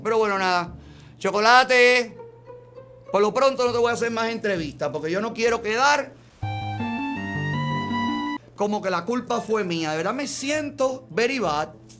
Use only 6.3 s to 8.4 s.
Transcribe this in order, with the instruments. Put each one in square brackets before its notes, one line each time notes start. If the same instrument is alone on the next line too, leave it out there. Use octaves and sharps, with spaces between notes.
[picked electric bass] G#2 [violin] G5
[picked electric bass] G#2
[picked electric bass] A#3 [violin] A5
[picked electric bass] C#4
[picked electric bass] G2 [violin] A#5
[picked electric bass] D3
[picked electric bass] A#3 [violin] B5
[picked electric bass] G2
[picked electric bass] A#3 [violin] B5
[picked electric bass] D4